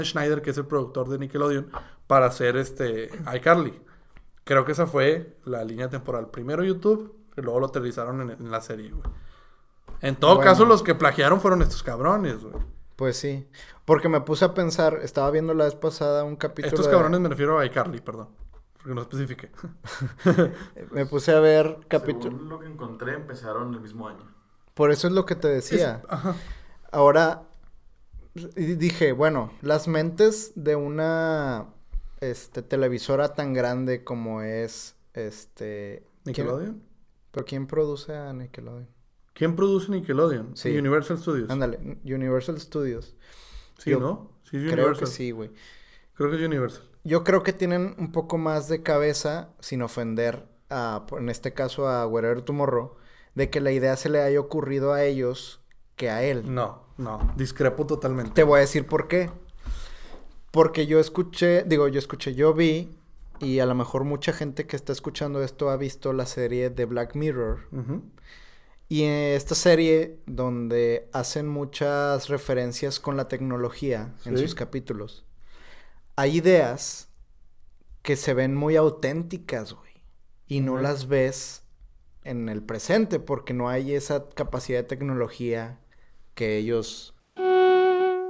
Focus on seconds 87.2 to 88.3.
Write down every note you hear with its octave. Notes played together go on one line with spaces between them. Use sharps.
F#4